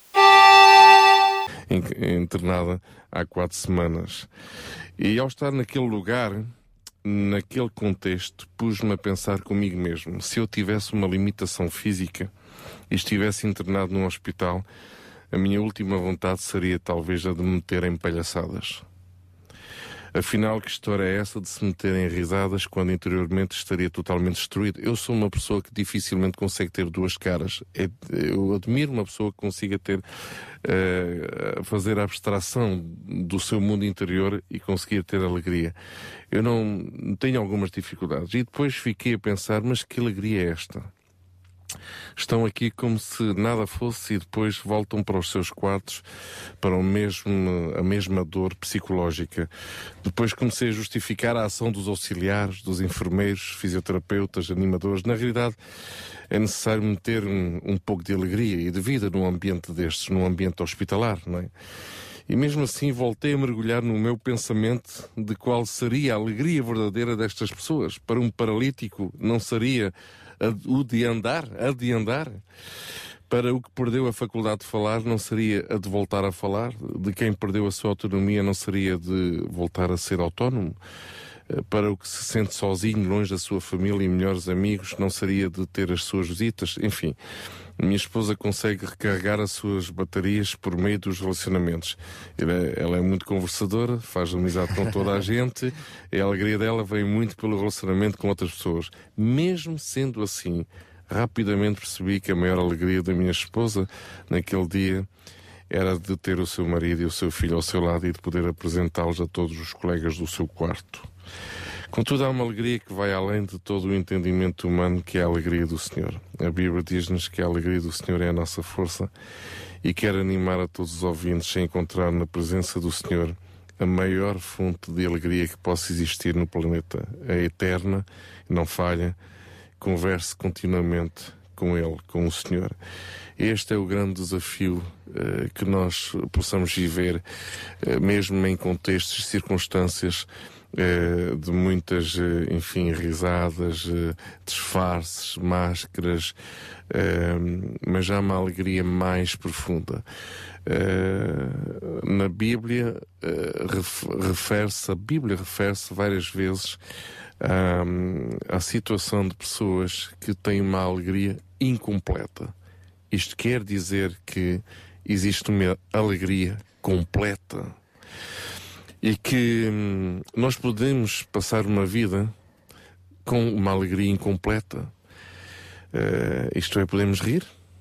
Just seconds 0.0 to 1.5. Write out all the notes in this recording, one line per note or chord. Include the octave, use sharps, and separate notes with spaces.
G4 A5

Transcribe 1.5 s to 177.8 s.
internada há quatro semanas. E ao estar naquele lugar, naquele contexto, pus-me a pensar comigo mesmo. Se eu tivesse uma limitação física e estivesse internado num hospital, a minha última vontade seria talvez a de me meter em palhaçadas. Afinal, que história é essa de se meter em risadas quando interiormente estaria totalmente destruído? Eu sou uma pessoa que dificilmente consegue ter duas caras. É- Eu admiro uma pessoa que consiga ter, eh, fazer a abstração do seu mundo interior e conseguir ter alegria. Eu não tenho algumas dificuldades. E depois fiquei a pensar, mas que alegria é esta? Estão aqui como se nada fosse e depois voltam para os seus quartos para o mesmo, a mesma dor psicológica. Depois comecei a justificar a ação dos auxiliares, dos enfermeiros, fisioterapeutas, animadores. Na realidade, é necessário meter um, um pouco de alegria e de vida num ambiente destes, num ambiente hospitalar, não é? E mesmo assim voltei a mergulhar no meu pensamento de qual seria a alegria verdadeira destas pessoas. Para um paralítico não seria o de andar, a de andar. Para o que perdeu a faculdade de falar não seria a de voltar a falar. De quem perdeu a sua autonomia não seria de voltar a ser autónomo. Eh, Para o que se sente sozinho, longe da sua família e melhores amigos, não seria de ter as suas visitas. Enfim, minha esposa consegue recarregar as suas baterias por meio dos relacionamentos. Ela é, ela é muito conversadora, faz amizade com toda a gente, a alegria dela vem muito pelo relacionamento com outras pessoas. Mesmo sendo assim, rapidamente percebi que a maior alegria da minha esposa naquele dia era de ter o seu marido e o seu filho ao seu lado e de poder apresentá-los a todos os colegas do seu quarto. Contudo, há uma alegria que vai além de todo o entendimento humano, que é a alegria do Senhor. A Bíblia diz-nos que a alegria do Senhor é a nossa força e quer animar a todos os ouvintes a encontrar na presença do Senhor a maior fonte de alegria que possa existir no planeta. É eterna, não falha, converse continuamente com Ele, com o Senhor. Este é o grande desafio eh, que nós possamos viver, eh, mesmo em contextos e circunstâncias eh, de muitas, enfim, risadas, disfarces, máscaras, mas há uma alegria mais profunda. Na Bíblia ref- refere-se, a Bíblia refere-se várias vezes à situação de pessoas que têm uma alegria incompleta. Isto quer dizer que existe uma alegria completa e que hum, nós podemos passar uma vida com uma alegria incompleta. Eh, isto é, podemos rir,